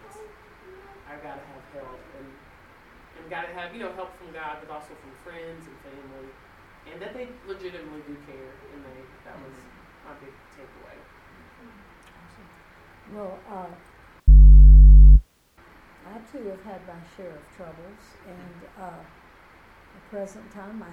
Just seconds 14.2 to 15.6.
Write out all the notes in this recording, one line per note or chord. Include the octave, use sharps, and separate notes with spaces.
G1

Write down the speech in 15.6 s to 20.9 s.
I too have had my share of troubles, and uh, at the present time, my